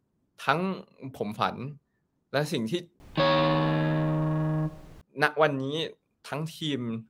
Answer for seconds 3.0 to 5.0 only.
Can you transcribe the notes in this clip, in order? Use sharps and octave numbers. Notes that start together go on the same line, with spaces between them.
D#3 C#5